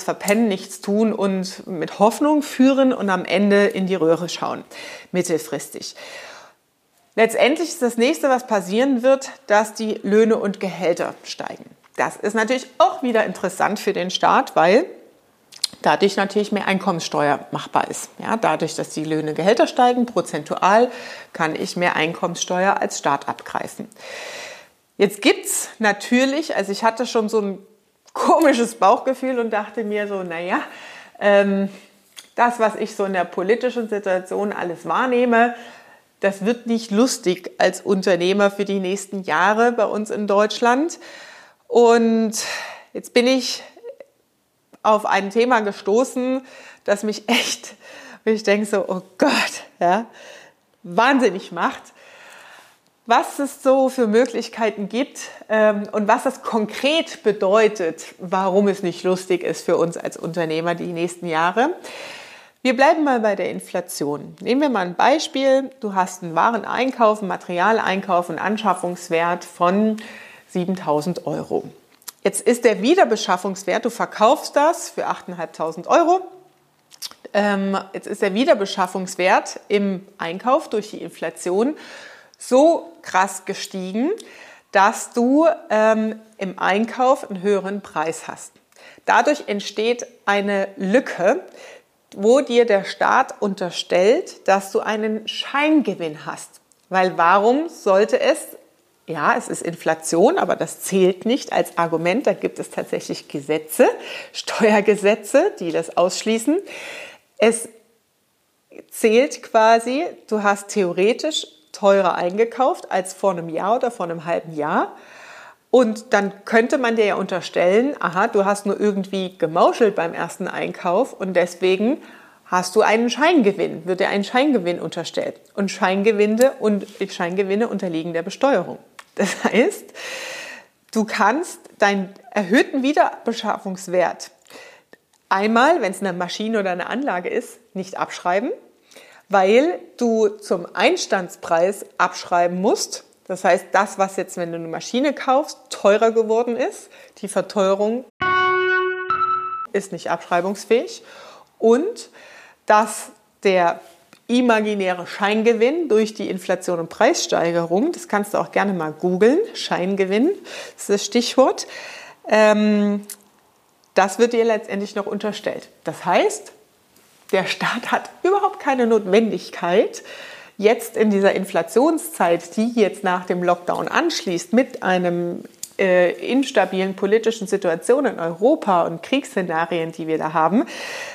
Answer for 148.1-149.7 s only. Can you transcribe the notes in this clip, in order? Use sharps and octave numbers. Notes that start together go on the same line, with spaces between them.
F#4
E6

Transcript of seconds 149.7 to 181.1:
ist nicht abschreibungsfähig und dass der imaginäre Scheingewinn durch die Inflation und Preissteigerung, das kannst du auch gerne mal googeln, Scheingewinn, ist das Stichwort, ähm, das wird dir letztendlich noch unterstellt. Das heißt, der Staat hat überhaupt keine Notwendigkeit, jetzt in dieser Inflationszeit, die jetzt nach dem Lockdown anschließt, mit einem äh, instabilen politischen Situation in Europa und Kriegsszenarien, die wir da haben,